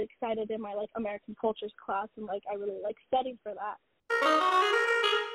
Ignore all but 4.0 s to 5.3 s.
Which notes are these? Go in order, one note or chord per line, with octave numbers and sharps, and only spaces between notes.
A#4
C#4
D#4
F#4
F#4
G#4
A#4
A#4
G#4
A#4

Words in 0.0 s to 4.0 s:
excited in my like American cultures class and like I really like studying for that.